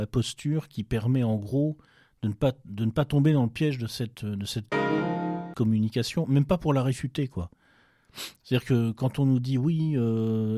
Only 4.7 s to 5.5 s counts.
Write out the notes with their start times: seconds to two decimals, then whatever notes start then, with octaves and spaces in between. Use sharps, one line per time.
4.72 C#3 F#3 G#3 D#4 A#4
4.80 F3
4.90 D#3
4.98 F3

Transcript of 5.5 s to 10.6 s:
communication, même pas pour la réfuter quoi. C'est-à-dire que quand on nous dit oui, euh,